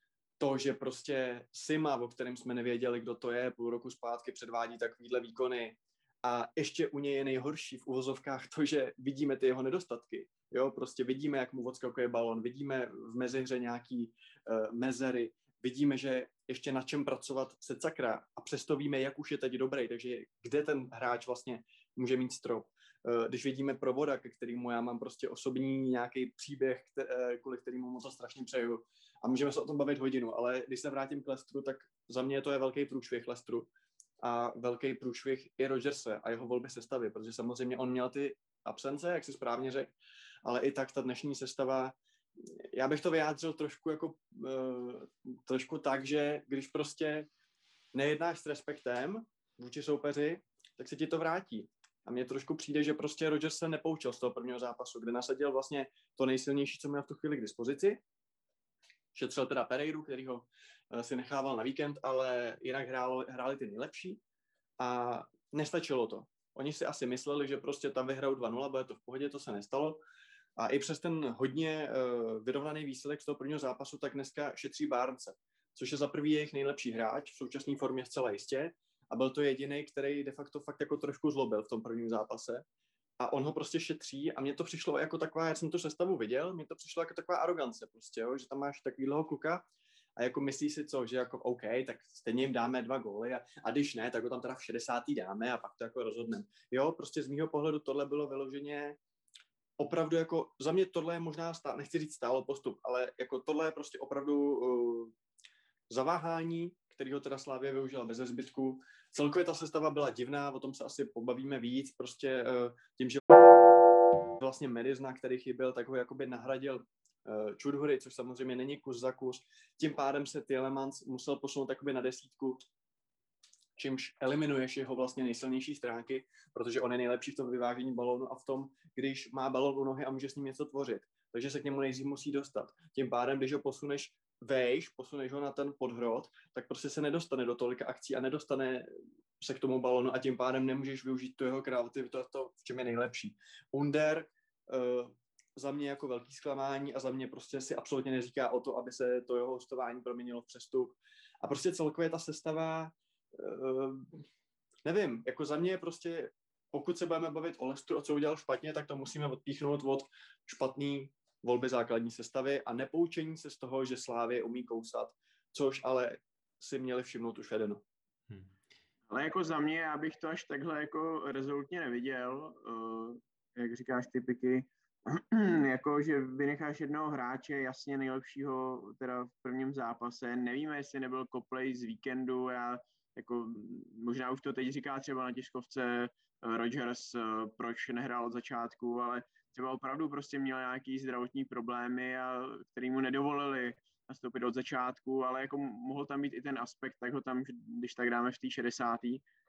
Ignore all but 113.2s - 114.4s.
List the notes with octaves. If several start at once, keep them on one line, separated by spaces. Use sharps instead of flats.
F4 B4 D5 F5 G5 A5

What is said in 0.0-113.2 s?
To, že prostě Sima, o kterém jsme nevěděli, kdo to je, půl roku zpátky předvádí takovýhle výkony. A ještě u něj je nejhorší v uvozovkách to, že vidíme ty jeho nedostatky. Jo, prostě vidíme, jak mu odskakuje balon, vidíme v mezihře nějaký uh, mezery, vidíme, že ještě na čem pracovat se sakra a přesto víme, jak už je teď dobrý, takže kde ten hráč vlastně může mít strop. Eh, když vidíme provoda, ke kterému já mám prostě osobní nějaký příběh, eh, kvůli kterému mu to strašně přeju a můžeme se o tom bavit hodinu, ale když se vrátím k Lestru, tak za mě to je velký průšvih Lestru a velký průšvih i Rogerse a jeho volby sestavy, protože samozřejmě on měl ty absence, jak si správně řekl, ale i tak ta dnešní sestava já bych to vyjádřil trošku jako uh, trošku tak, že když prostě nejednáš s respektem vůči soupeři, tak se ti to vrátí. A mně trošku přijde, že prostě Rodgers se nepoučil z toho prvního zápasu, kde nasadil vlastně to nejsilnější, co měl v tu chvíli k dispozici. Šetřil teda Pereiru, který ho uh, si nechával na víkend, ale jinak hrál, hráli ty nejlepší a nestačilo to. Oni si asi mysleli, že prostě tam vyhrajou 2-0, bude to v pohodě, to se nestalo. A i přes ten hodně uh, vyrovnaný výsledek z toho prvního zápasu, tak dneska šetří Barnce, což je za prvý jejich nejlepší hráč, v současné formě zcela jistě. A byl to jediný, který de facto fakt jako trošku zlobil v tom prvním zápase. A on ho prostě šetří a mně to přišlo jako taková, já jsem to sestavu viděl, mně to přišlo jako taková arogance prostě, jo, že tam máš takovýhleho kluka a jako myslíš si co, že jako OK, tak stejně jim dáme dva góly a, a když ne, tak ho tam teda v 60. dáme a pak to jako rozhodneme. Jo, prostě z mýho pohledu tohle bylo vyloženě opravdu jako, za mě tohle je možná, stá, nechci říct stále postup, ale jako tohle je prostě opravdu uh, zaváhání, kterýho teda Slávě využila bez zbytku. Celkově ta sestava byla divná, o tom se asi pobavíme víc, prostě uh, tím, že